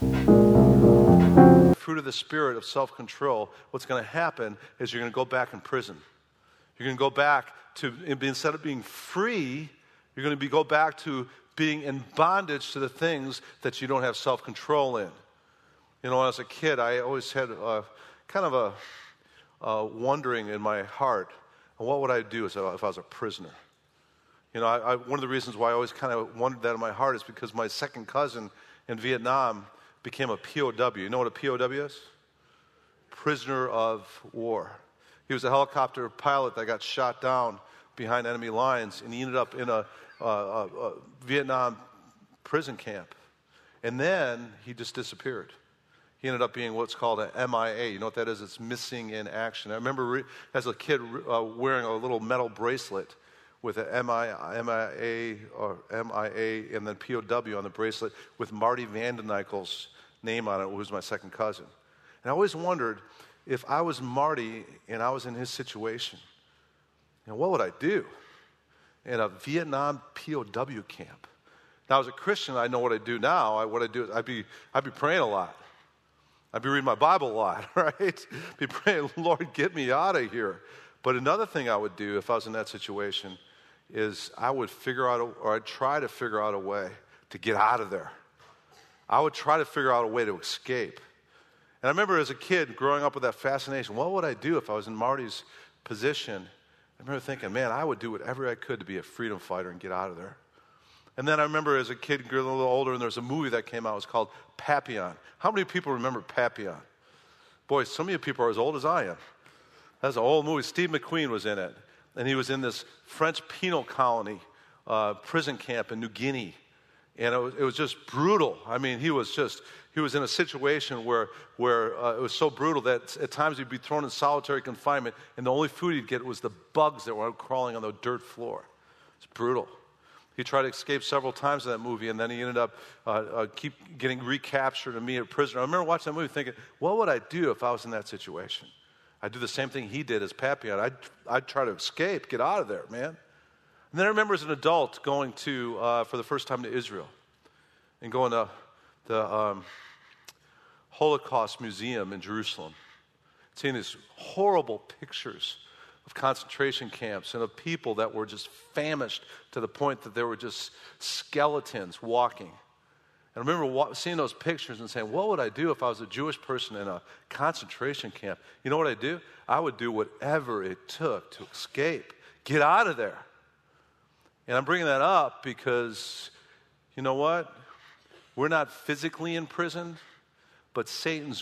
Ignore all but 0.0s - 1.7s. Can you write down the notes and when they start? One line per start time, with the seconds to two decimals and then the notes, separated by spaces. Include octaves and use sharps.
0.01 C2
0.28 A#2 G#3
0.55 C2
0.82 A#2 G#3
1.07 F2
1.35 C#3 F3 C4 F#4